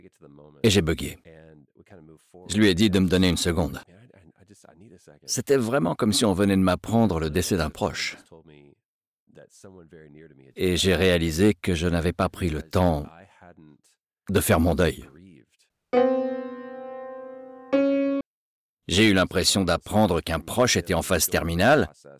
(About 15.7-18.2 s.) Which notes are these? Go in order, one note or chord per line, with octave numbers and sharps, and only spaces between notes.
B3
C4
C#4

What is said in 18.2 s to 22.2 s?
J'ai eu l'impression d'apprendre qu'un proche était en phase terminale